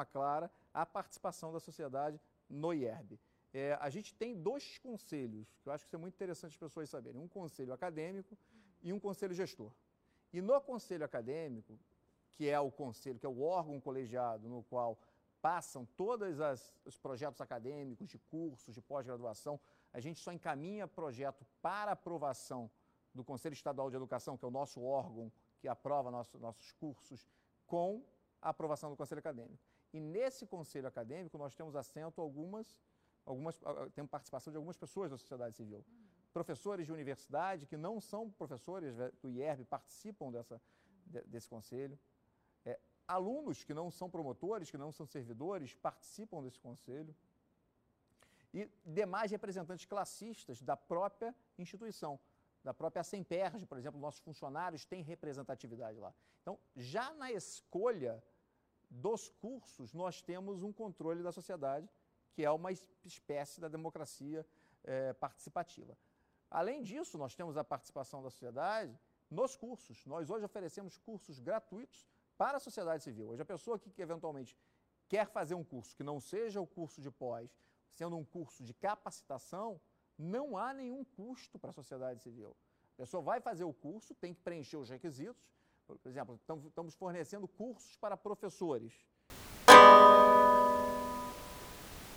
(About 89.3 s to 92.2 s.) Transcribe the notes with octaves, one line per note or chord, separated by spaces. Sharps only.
G3 G#3 B3